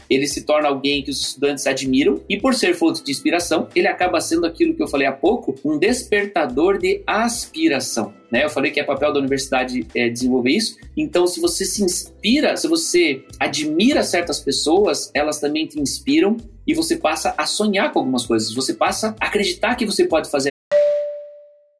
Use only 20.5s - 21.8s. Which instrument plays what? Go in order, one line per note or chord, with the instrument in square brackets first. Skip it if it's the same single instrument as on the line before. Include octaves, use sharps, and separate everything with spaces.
[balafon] D5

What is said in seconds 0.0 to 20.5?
Ele se torna alguém que os estudantes admiram e por ser fonte de inspiração, ele acaba sendo aquilo que eu falei há pouco, um despertador de aspiração. Né? Eu falei que é papel da universidade é, desenvolver isso. Então, se você se inspira, se você admira certas pessoas, elas também te inspiram e você passa a sonhar com algumas coisas, você passa a acreditar que você pode fazer